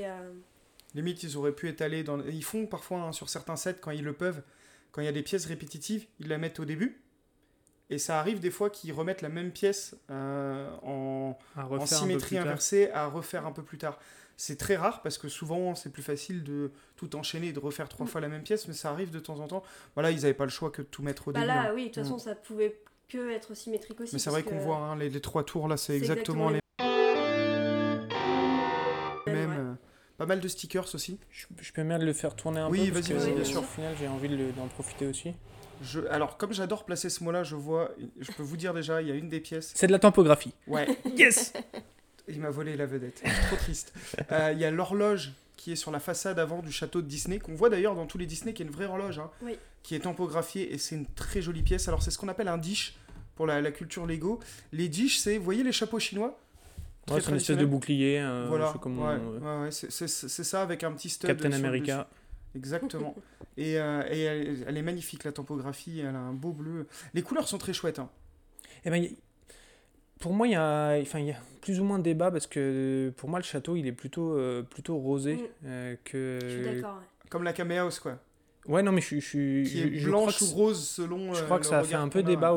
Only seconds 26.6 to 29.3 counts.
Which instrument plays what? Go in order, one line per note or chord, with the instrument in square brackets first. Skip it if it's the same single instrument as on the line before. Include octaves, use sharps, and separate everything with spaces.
[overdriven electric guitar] B3 [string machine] G4 A4 E6
[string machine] A2 G#6 [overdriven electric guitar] D4
[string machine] C4 F#4 [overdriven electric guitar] G4 A#4
[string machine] B4 A#5
D6